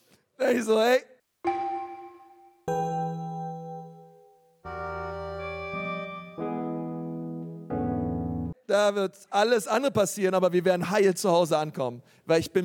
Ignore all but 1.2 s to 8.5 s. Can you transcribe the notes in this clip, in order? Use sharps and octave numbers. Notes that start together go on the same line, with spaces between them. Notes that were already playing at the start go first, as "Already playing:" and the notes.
F4 G5
E3 G#4 B4 G5
E2 F#4 G4 A#4 D5
C#5 D6
F3 G3 B3 D#5
E3 G#3 B3 G#4
E2 G#2 D3 A3 B3 C#4